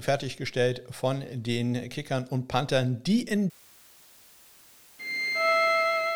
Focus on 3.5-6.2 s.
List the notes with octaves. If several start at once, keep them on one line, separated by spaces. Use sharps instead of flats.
C7
E5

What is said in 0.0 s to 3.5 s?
fertiggestellt von den Kickern und Panthern, die in